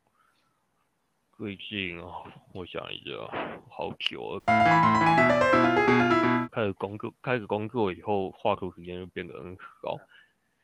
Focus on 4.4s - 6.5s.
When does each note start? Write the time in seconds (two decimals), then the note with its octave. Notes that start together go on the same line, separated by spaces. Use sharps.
4.48 A2 F5
4.60 F5
4.66 E3
4.71 B5
4.83 A2 C6
4.95 B5
5.01 E3
5.06 G#5
5.18 B2 E5
5.30 D5
5.41 C5
5.53 B2 E4
5.64 F4
5.76 G#4
5.88 B2 G#4
6.00 F4
6.10 E4
6.23 B2 E4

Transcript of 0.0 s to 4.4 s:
最近啊，我想一下，好久了。